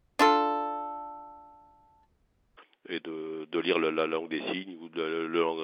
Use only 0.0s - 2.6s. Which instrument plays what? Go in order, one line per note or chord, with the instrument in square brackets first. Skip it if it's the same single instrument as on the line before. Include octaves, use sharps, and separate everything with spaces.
[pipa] D4 F4 A4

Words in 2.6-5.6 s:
et de, de lire la langue des signes ou le,